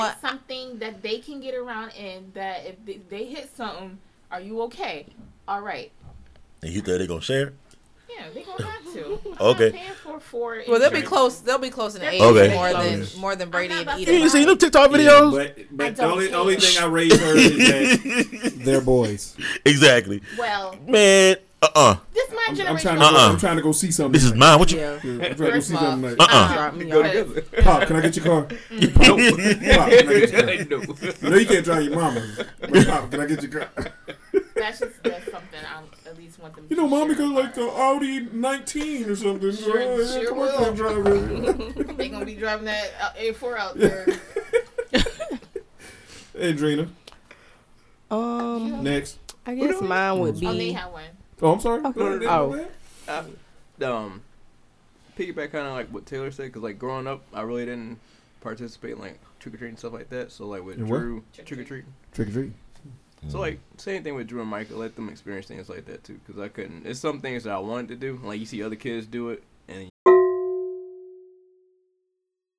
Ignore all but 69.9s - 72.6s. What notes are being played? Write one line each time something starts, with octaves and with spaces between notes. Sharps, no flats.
F#4 E5 F5